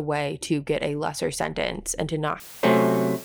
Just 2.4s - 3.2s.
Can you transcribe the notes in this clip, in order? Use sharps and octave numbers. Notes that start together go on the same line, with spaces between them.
C3 F#3 A3 C4 C#4